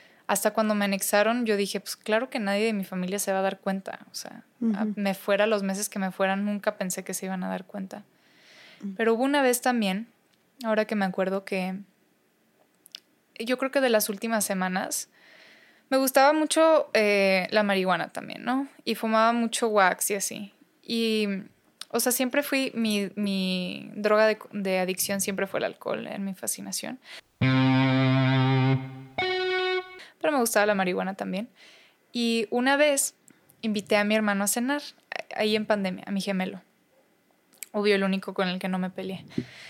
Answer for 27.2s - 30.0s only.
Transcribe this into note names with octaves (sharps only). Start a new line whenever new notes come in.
C3
F#4 F#5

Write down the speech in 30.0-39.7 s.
pero me gustaba la marihuana también. Y una vez invité a mi hermano a cenar, ahí en pandemia, a mi gemelo. Obvio, el único con el que no me peleé.